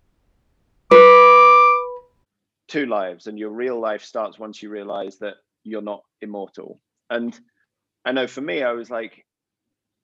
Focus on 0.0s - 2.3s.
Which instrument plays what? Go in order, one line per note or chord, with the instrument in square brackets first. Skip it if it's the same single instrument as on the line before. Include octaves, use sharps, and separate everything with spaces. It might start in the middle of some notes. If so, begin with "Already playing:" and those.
[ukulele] B4 [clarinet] D6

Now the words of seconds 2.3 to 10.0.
two lives, and your real life starts once you realize that you're not immortal. And I know for me, I was like,